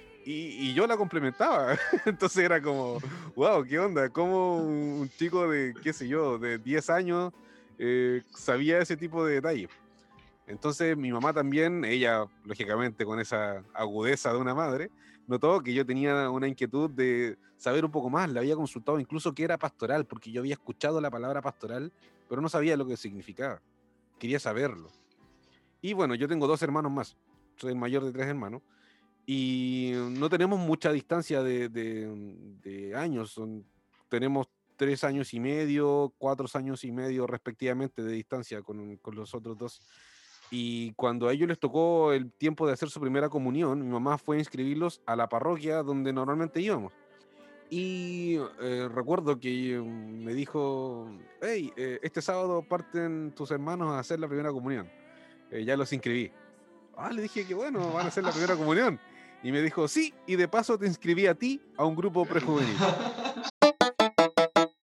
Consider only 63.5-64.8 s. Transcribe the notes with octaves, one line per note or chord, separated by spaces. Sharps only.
D4 D5
B3 B4
A3 A4
E3 E4
E3 E4
E3 E4